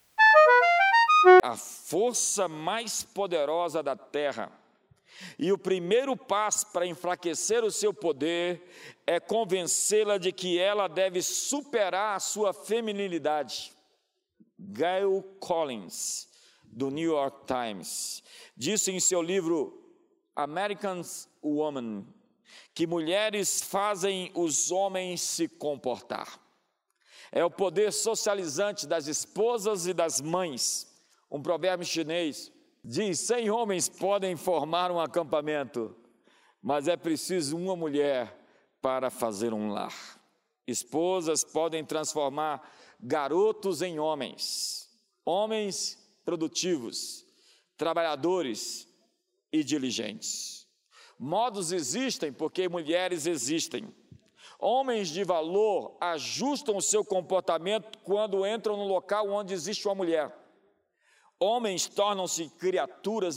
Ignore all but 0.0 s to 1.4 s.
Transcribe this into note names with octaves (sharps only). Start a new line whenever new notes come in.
A5
D#5
B4
F5
G5
A#5
D#6
F#4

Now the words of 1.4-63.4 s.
a força mais poderosa da terra. E o primeiro passo para enfraquecer o seu poder é convencê-la de que ela deve superar a sua feminilidade. Gail Collins, do New York Times, disse em seu livro American Woman que mulheres fazem os homens se comportar. É o poder socializante das esposas e das mães. Um provérbio chinês diz: cem homens podem formar um acampamento, mas é preciso uma mulher para fazer um lar. Esposas podem transformar garotos em homens, homens produtivos, trabalhadores e diligentes. Modos existem porque mulheres existem. Homens de valor ajustam o seu comportamento quando entram no local onde existe uma mulher. Homens tornam-se criaturas